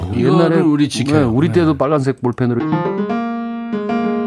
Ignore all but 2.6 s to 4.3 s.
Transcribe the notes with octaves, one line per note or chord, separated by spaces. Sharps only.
D#3
F3
G3
G#3
A#3
G#3
A#3
G#3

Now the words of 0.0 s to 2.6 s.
이거를 우리 지켜요. 네, 우리 네. 때도 빨간색 볼펜으로